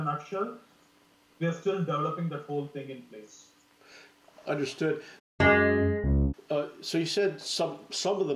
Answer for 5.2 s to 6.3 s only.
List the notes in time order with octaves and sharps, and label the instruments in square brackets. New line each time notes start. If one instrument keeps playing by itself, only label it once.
[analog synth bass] F#2 [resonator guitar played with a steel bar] G#3
[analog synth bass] C#2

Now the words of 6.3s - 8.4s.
Uh, so you said some some of the